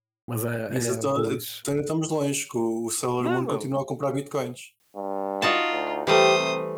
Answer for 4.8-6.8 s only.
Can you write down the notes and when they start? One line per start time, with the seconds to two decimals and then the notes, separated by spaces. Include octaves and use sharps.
4.96 G2
5.42 D#4 F4 F#4 A5
5.72 D2
6.07 E3 G3 A3 G4 C5 D#6
6.38 C3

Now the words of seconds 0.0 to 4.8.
Mas é, é então, então estamos longe, que o Sailor Não, Moon continua a comprar bitcoins.